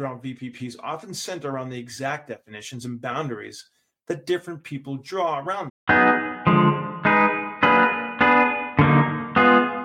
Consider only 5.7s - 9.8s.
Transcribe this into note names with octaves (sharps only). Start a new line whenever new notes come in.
F#3 B3 D#4 G#4
D3 F3 G#3
G#3 D#4 G#4 B4
F#3 A#3 D4 G#4 B4
B3 D4 G#4 B4
D3 F#3 A#3 D#4
G#3 B3 F4 G#4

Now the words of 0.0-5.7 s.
around VPPs often center around the exact definitions and boundaries that different people draw around